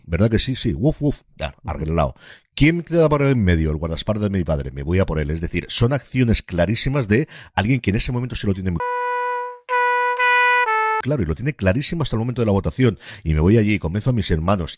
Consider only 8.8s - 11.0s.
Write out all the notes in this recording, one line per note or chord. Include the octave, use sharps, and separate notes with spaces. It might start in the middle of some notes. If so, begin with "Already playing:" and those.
Already playing: B4
B4
B4
A4